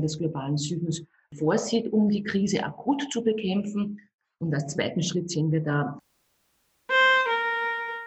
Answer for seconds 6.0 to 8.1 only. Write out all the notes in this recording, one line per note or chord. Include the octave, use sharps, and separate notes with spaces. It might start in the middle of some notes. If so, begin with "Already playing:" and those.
C5
A#4